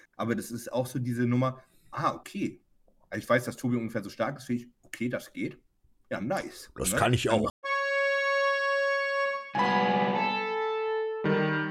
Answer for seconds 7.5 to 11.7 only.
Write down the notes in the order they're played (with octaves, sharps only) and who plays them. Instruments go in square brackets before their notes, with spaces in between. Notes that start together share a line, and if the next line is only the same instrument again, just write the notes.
[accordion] C#5 C#6
[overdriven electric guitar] C2 B3 [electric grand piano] G#5 B5
[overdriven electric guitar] A4
[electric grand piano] D#3 G3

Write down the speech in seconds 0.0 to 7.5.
aber das ist auch so diese Nummer, ah, okay. Ich weiß, dass Tobi ungefähr so stark ist wie ich. Okay, das geht. Ja, nice. Das ne? kann ich auch.